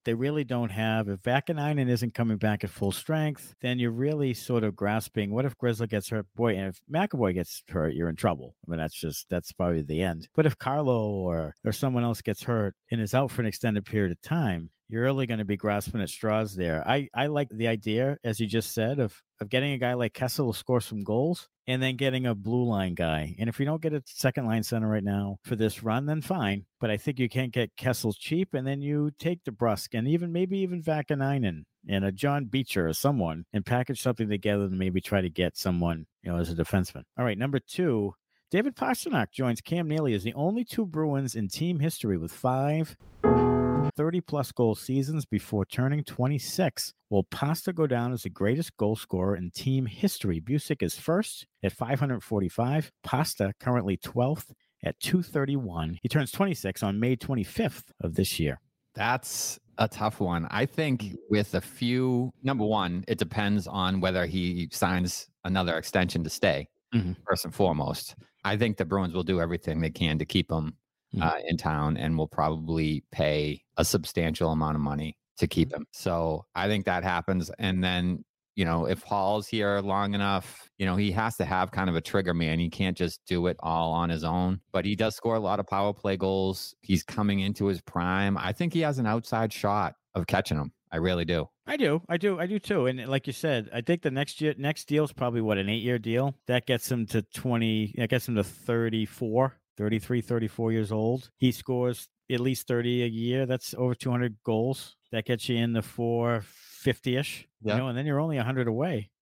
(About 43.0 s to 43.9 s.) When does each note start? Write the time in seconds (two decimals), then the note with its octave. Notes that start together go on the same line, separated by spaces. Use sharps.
43.24 E2 B2 G#4
43.75 D3